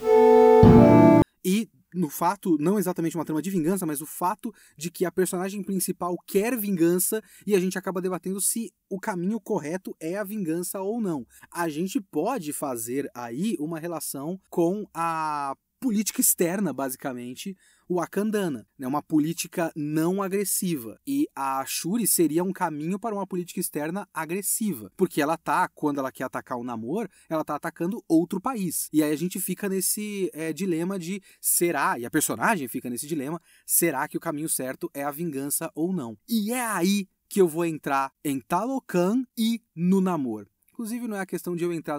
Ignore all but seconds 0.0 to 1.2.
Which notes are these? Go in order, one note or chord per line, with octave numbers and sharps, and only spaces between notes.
B3 A4
A#2 E3 G3 A4
D4 E4